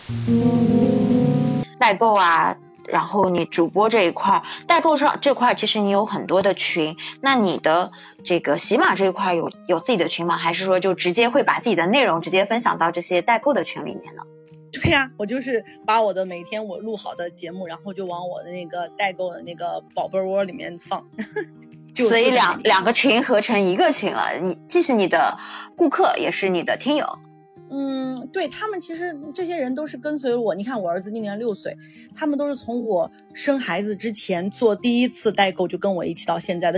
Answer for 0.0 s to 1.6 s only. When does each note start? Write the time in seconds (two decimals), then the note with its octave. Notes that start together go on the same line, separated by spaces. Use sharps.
0.09 A#2
0.27 E3 A#3
0.41 E3 B3
0.55 A#3
0.64 G#3
0.69 B3
0.83 A#3 C4
1.01 F#3
1.10 B3
1.20 D3
1.39 A#3